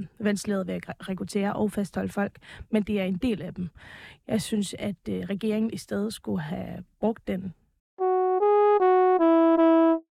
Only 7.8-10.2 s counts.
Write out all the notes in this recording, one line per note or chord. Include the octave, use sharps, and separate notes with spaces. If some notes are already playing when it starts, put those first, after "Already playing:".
F#4
G#4
F#4
E4
E4